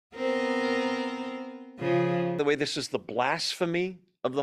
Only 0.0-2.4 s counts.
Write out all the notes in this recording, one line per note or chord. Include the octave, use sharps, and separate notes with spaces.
B3 C4 A#4
C#3 F3